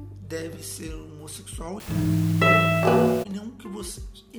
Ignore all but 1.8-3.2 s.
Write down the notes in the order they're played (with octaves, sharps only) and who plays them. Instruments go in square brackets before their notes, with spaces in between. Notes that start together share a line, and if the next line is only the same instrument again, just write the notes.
[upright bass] G#2 E3
[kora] E5
[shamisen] F#3 A#3 B4